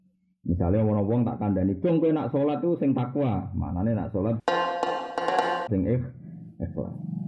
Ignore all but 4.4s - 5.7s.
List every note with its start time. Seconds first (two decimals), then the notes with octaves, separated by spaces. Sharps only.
4.48 F3
4.83 F3
5.18 F3
5.28 F#3
5.39 F3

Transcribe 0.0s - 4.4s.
Misalnya wong wong tak kandani, "Cung kowe nak salat tuh sing takwa." Manane nak salat